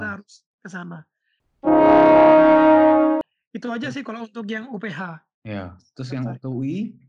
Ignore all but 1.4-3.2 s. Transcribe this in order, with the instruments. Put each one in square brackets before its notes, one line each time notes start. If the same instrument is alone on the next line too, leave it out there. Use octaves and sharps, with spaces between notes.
[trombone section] E2 C#3 F3 C#4 D#4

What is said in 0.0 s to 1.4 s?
Kita harus ke sana.